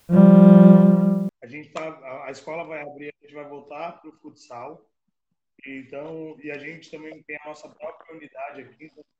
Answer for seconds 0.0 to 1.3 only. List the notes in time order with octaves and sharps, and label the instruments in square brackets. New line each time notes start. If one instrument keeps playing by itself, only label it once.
[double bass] F3 G3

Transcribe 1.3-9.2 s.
A gente tá, a, a escola vai abrir, a gente vai voltar para o futsal. Então, e a gente também tem a nossa própria unidade aqui, então,